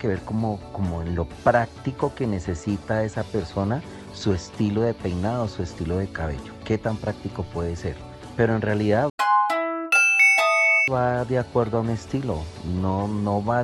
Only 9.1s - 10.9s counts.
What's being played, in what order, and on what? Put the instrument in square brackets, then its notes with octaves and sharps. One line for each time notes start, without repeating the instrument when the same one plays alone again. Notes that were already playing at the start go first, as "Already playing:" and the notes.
[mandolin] G#5 C6 F#6
E4
[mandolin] G5 F6 [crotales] E7
[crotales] C#7
[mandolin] E5 A5 D#6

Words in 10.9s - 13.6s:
va de acuerdo a un estilo, no, no va